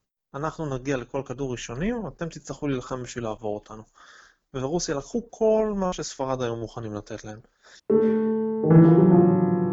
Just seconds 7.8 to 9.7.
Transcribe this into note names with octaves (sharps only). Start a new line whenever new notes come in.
A3
D#3
E3
F3
F#3
F3